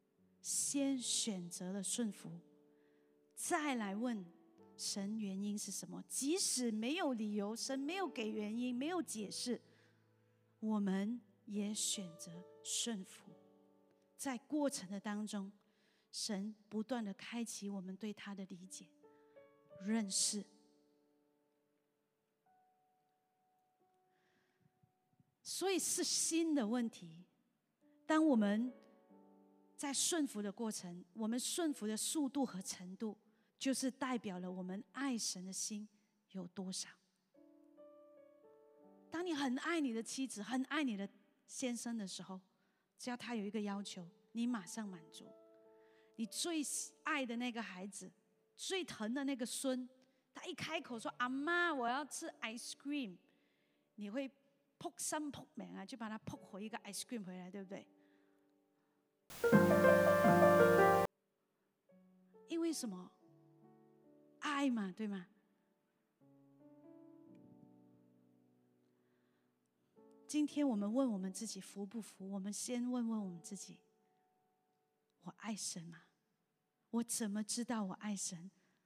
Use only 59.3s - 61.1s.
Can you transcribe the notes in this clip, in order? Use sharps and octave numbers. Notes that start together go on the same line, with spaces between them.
A#4
G2 F3 C5
D5
C5
D5
D5
G2 F3 F5
D5
A#4
G4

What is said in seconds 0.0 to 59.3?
先选择了顺服，再来问神原因是什么。即使没有理由，神没有给原因，没有解释，我们也选择顺服。在过程的当中。神不断的开启我们对他的理解、认识，所以是心的问题。当我们在顺服的过程，我们顺服的速度和程度，就是代表了我们爱神的心有多少。当你很爱你的妻子、很爱你的先生的时候，只要他有一个要求，你马上满足。你最爱的那个孩子，最疼的那个孙，他一开口说：“阿妈，我要吃 ice cream。” 你会 扑心扑命啊，就把他扑回一个 ice cream 回来，对不对？